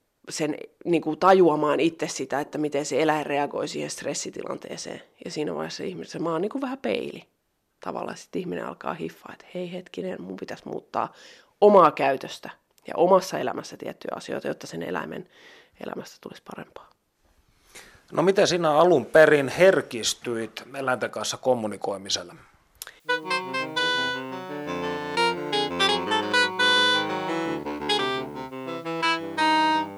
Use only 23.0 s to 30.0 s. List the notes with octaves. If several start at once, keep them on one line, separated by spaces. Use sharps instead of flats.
D#3 B4
F#3
C5
C3
C5
D#3
E2 B4
C3
C3
F#3
D3
F2
D3
F2
F3 A#4
D3
F2 G#4
F2
G4
F#3 G#4
G#2
A4
F#3
B4
F#3
G#2 B4
G#2
D#3
F#3
E3
D2
D2
D2
G#4
C3 G4
D2
C3
C3
E3
E3
E3 E4
G2
G2 D#4
E3
G2